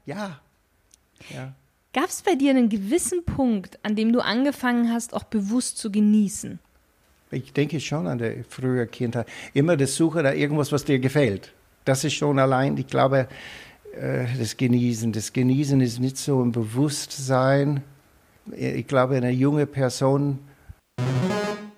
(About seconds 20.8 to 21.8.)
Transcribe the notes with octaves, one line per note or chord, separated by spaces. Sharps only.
B2
C3
B2
F#3
G#3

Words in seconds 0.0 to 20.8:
Ja. ja. Gab es bei dir einen gewissen Punkt, an dem du angefangen hast, auch bewusst zu genießen? Ich denke schon an die frühe Kindheit. Immer das Suche nach irgendwas, was dir gefällt. Das ist schon allein, ich glaube, äh, das Genießen. Das Genießen ist nicht so ein Bewusstsein. Ich glaube, eine junge Person,